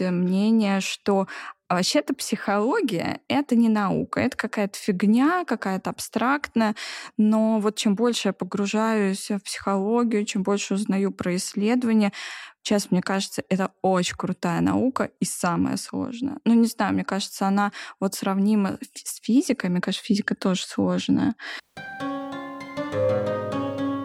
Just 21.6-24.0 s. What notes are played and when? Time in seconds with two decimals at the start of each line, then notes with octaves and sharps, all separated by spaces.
21.77 G5
22.00 C#4
22.32 F4
22.60 C6
22.77 D4
22.92 G#2
23.09 B2
23.26 D#4
23.52 C#4
23.78 C#4